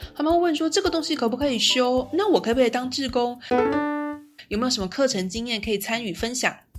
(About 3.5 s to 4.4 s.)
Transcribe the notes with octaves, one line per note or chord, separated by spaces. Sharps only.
B3
A4
C#4
D4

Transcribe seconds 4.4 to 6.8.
有没有什么课程经验可以参与分享？